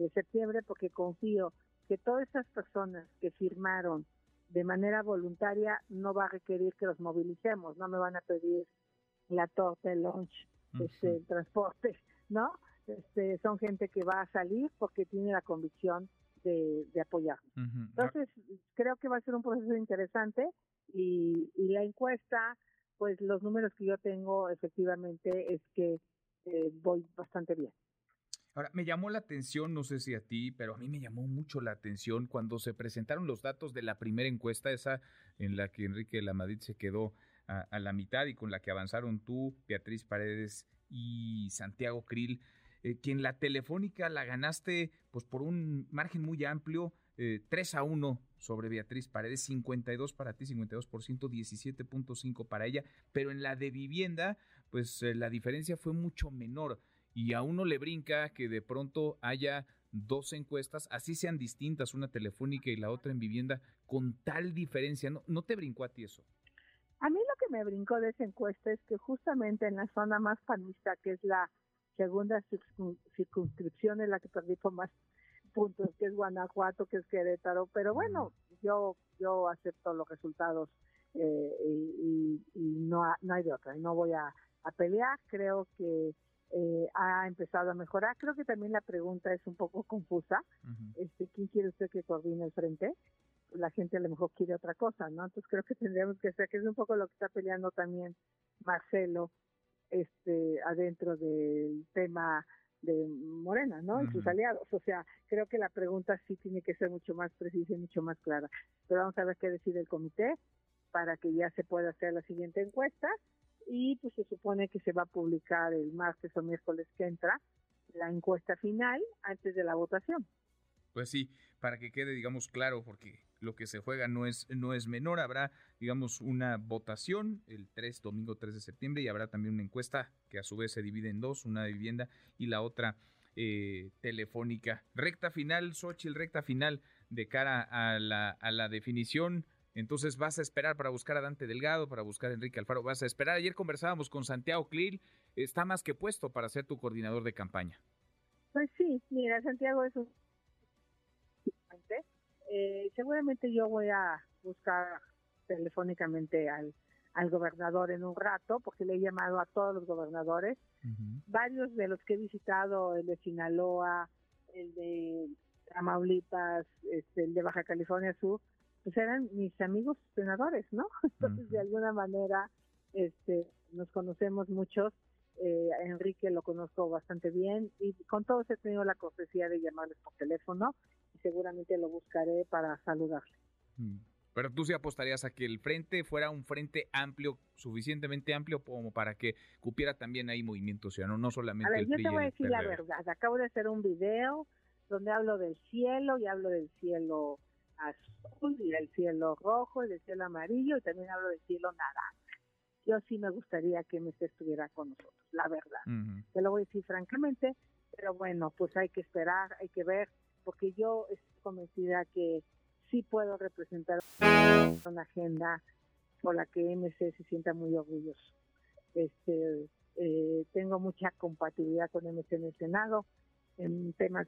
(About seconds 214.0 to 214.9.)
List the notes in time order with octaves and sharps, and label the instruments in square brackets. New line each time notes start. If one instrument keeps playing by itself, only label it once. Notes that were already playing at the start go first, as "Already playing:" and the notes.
[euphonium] E2 [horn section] G#3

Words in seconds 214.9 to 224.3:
una agenda por la que MC se sienta muy orgulloso. Este, eh, tengo mucha compatibilidad con MC en el Senado, en temas